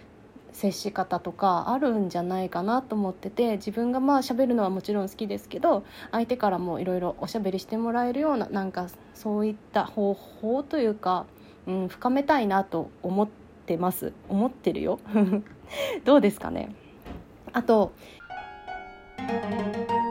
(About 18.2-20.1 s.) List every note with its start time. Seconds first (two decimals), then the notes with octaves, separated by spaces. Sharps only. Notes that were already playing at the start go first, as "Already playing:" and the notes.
Already playing: F6
18.30 F#5
18.37 G#5
18.68 F#5
19.18 C4
19.28 A#3 G#5
19.43 G#3
19.52 A#3
19.59 G#3
19.74 A#3
19.89 A#3 A#5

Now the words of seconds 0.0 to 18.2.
接し方とかあるんじゃないかなと思ってて自分がまあ喋るのはもちろん好きですけど相手からもいろいろおしゃべりしてもらえるようななんかそういった方法というか、うん、深めたいなと思ってます。思ってるよ。どうですかね。あと